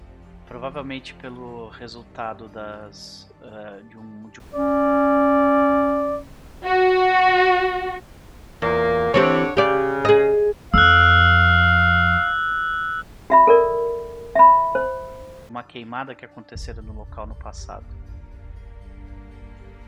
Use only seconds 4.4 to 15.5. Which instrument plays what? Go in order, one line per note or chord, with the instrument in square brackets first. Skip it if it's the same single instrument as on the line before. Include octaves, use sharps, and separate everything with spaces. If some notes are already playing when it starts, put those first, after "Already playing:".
[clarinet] C#4 [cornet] D5
[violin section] F#4
[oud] E2 [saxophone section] A#2 A#3
[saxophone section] D3 C#5 [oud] E3 C4 G4
[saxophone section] C#3 [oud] G4 D5
[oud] G#4 D#5
[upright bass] F2 [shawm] F5 [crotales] E6 F#6
[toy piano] F#4 E5 B5
A4 A#4 D5
E5 B5
C5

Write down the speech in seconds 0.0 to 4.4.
provavelmente pelo resultado das, uh, de, um, de